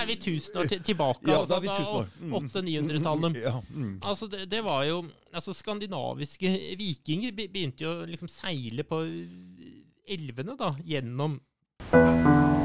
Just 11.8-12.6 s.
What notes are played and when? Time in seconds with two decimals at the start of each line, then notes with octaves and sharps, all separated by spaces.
11.93 E2 B4
12.25 D3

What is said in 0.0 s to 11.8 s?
er vi tusen år tilbake. Ja, altså, da er vi tusen år. Mm. 800-900-tallet. Ja, mm. Altså, det, det var jo altså, Skandinaviske vikinger begynte jo å liksom seile på elvene da, gjennom